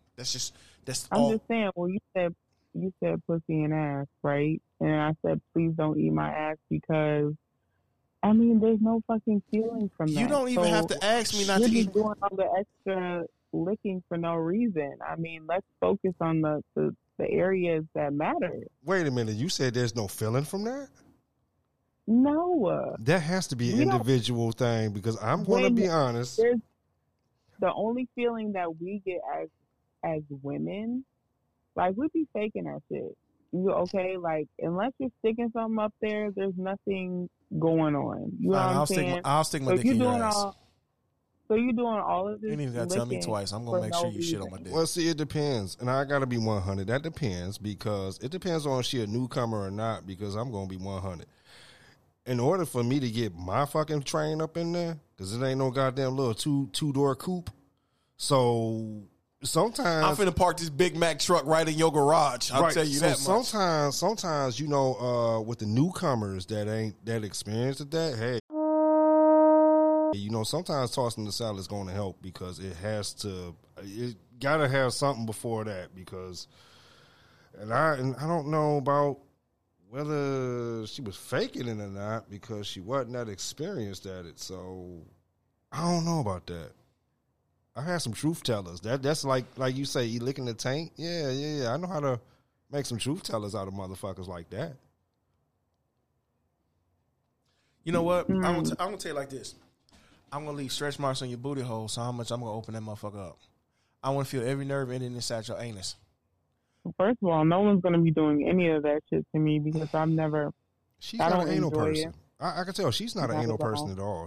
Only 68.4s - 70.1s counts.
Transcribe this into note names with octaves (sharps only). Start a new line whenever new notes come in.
D#4